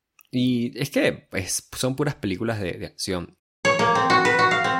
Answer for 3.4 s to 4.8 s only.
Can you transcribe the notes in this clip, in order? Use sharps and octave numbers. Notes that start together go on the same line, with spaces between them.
C#5
A#3
C4
F#4
B4
F#4
F5
C4